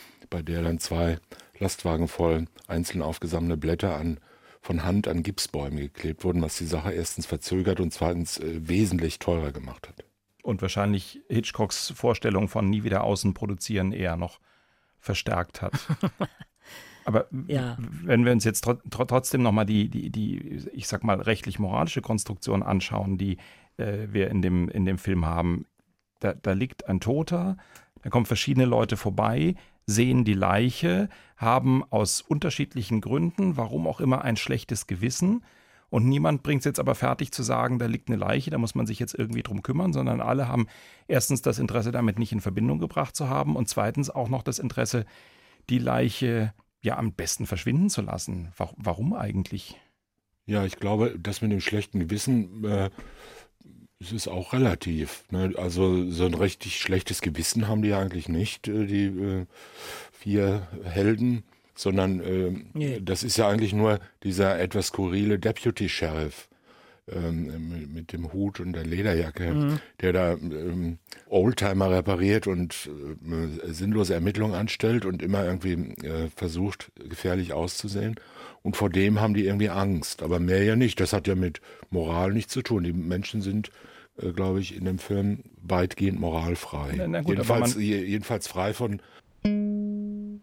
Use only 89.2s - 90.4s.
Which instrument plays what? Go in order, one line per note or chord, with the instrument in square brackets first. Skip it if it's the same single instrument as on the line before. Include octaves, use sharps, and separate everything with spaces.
[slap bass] G#3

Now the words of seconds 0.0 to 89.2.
bei der dann zwei Lastwagen voll einzeln aufgesammelte Blätter an von Hand an Gipsbäume geklebt wurden, was die Sache erstens verzögert und zweitens äh, wesentlich teurer gemacht hat. Und wahrscheinlich Hitchcocks Vorstellung von nie wieder außen produzieren eher noch verstärkt hat. Aber Ja. wenn wir uns jetzt tro tro trotzdem nochmal die, die, die, ich sag mal, rechtlich-moralische Konstruktion anschauen, die äh, wir in dem, in dem Film haben, da, da liegt ein Toter, da kommen verschiedene Leute vorbei. Sehen die Leiche, haben aus unterschiedlichen Gründen, warum auch immer, ein schlechtes Gewissen. Und niemand bringt es jetzt aber fertig zu sagen, da liegt eine Leiche, da muss man sich jetzt irgendwie drum kümmern, sondern alle haben erstens das Interesse damit nicht in Verbindung gebracht zu haben und zweitens auch noch das Interesse, die Leiche ja am besten verschwinden zu lassen. Warum eigentlich? Ja, ich glaube, das mit dem schlechten Gewissen, äh, es ist auch relativ. Ne? Also so ein richtig schlechtes Gewissen haben die eigentlich nicht, äh, die äh, vier Helden, sondern äh, nee. das ist ja eigentlich nur dieser etwas skurrile Deputy Sheriff ähm, mit dem Hut und der Lederjacke, mhm. der da ähm, Oldtimer repariert und äh, sinnlose Ermittlungen anstellt und immer irgendwie äh, versucht, gefährlich auszusehen. Und vor dem haben die irgendwie Angst, aber mehr ja nicht. Das hat ja mit Moral nichts zu tun. Die Menschen sind, äh, glaube ich, in dem Film weitgehend moralfrei. Na, na gut, jedenfalls, jedenfalls frei von,